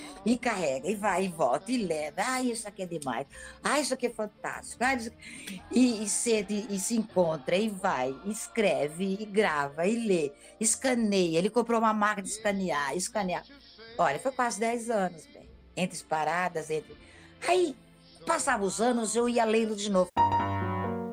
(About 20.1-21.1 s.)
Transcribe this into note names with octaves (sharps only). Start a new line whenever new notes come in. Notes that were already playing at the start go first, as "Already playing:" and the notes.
G2 A#5
A#5
G2
F#3
A#3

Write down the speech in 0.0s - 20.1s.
e carrega, e vai, e volta, e leva. Ah, isso aqui é demais. Ah, isso aqui é fantástico. Ah, e, e, sente, e se encontra, e vai, escreve, e grava, e lê, escaneia. Ele comprou uma máquina de escanear, escanear. Olha, foi quase 10 anos, bem, entre as paradas, entre. Aí Passava os anos, eu ia lendo de novo.